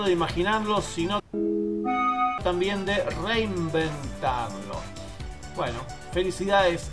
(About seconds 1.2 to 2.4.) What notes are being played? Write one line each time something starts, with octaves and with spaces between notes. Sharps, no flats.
G#3 E4 G#4
C4 F#5 D#6